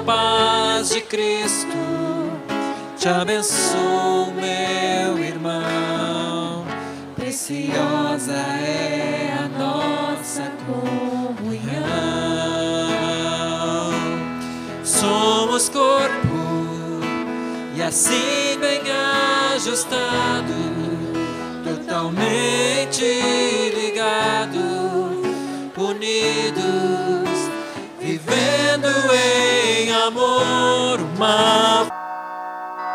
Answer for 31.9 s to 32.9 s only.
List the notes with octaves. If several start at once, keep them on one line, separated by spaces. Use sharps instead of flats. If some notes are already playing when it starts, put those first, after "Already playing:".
Already playing: F#3 B3 D#4 F#4 A5
B5